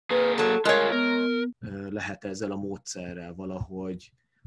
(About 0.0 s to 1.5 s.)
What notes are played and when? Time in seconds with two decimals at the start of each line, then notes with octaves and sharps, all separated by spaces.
0.10 A#3 G#4 B4
0.38 F#3 A4 A5
0.65 G#3 F4 G#4 A#4 C#5 F5
0.92 B3 A#4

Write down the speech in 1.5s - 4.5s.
lehet ezzel a módszerrel valahogy